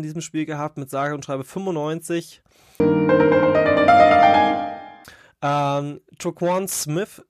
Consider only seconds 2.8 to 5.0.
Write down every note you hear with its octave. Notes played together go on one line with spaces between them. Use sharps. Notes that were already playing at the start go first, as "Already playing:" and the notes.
Already playing: G2 D#3 A#3 A#4
C5
A#4
C5
C5
D#5
D5
D5
F5
D#5
F5
G5
G#5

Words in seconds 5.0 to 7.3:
Ähm, Toquan Smith,